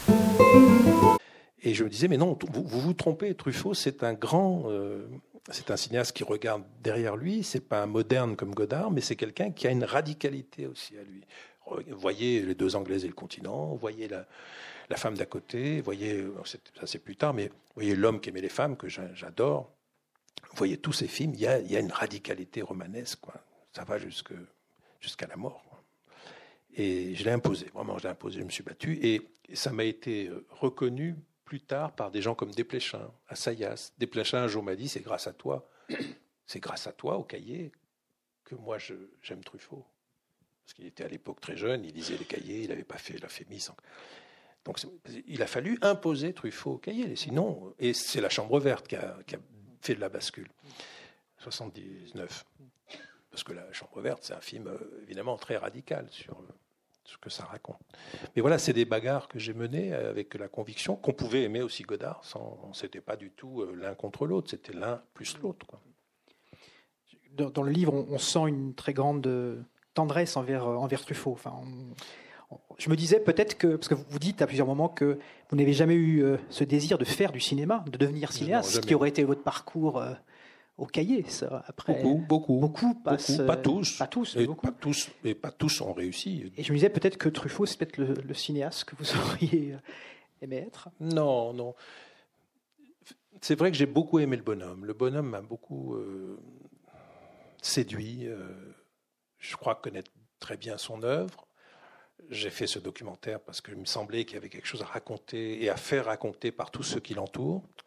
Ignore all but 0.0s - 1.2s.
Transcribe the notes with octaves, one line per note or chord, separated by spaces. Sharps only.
A3
C5
C4
A#3
E4
A4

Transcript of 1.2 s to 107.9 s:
Et je me disais mais non, vous vous, vous trompez. Truffaut, c'est un grand, euh, c'est un cinéaste qui regarde derrière lui. C'est pas un moderne comme Godard, mais c'est quelqu'un qui a une radicalité aussi à lui. Voyez les deux Anglaises et le continent, voyez la, femme d'à côté, voyez, ça c'est plus tard, mais voyez l'homme qui aimait les femmes, que j'adore. Voyez tous ces films, il y a, y a une radicalité romanesque, quoi. Ça va jusqu'à la mort. Et je l'ai imposé, vraiment, je l'ai imposé, je me suis battu, et, ça m'a été euh, reconnu plus tard par des gens comme Desplechin, Assayas. Desplechin un jour m'a dit, c'est grâce à toi, c'est grâce à toi, au cahier, que moi j'aime Truffaut parce qu'il était à l'époque très jeune, il lisait les cahiers, il n'avait pas fait la Fémis. Donc il a fallu imposer Truffaut au cahier, sinon, et c'est la Chambre verte qui a, fait de la bascule. 79. parce que La Chambre verte, c'est un film euh, évidemment très radical sur ce que ça raconte. Mais voilà, c'est des bagarres que j'ai menées avec la conviction qu'on pouvait aimer aussi Godard. Sans, c'était pas du tout euh, l'un contre l'autre, c'était l'un plus l'autre. Dans, le livre, on, sent une très grande tendresse envers, envers Truffaut. Enfin, je me disais peut-être que, parce que vous dites à plusieurs moments que vous n'avez jamais eu euh, ce désir de faire du cinéma, de devenir cinéaste, ce qui aurait été votre parcours euh, au cahier, ça. Après, beaucoup, beaucoup, beaucoup, passent, pas tous, pas tous, et pas tous, et pas tous ont réussi. Et je me disais peut-être que Truffaut, c'est peut-être le, cinéaste que vous auriez aimé être. Non, non. C'est vrai que j'ai beaucoup aimé le bonhomme. Le bonhomme m'a beaucoup euh, séduit. Je crois connaître très bien son œuvre j'ai fait ce documentaire parce qu'il me semblait qu'il y avait quelque chose à raconter et à faire raconter par tous ceux qui l'entourent.